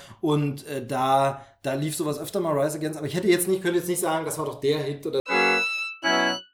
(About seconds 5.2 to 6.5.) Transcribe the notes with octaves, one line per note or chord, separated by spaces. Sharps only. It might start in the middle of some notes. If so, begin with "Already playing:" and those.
F#3 A#3 C#4 G#4 B4 E6
B2 F#3 C#4 E4 F#6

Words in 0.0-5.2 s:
Und äh, da, da lief sowas öfter mal Rise Against. Aber ich hätte jetzt nicht, könnte jetzt nicht sagen, das war doch der Hit oder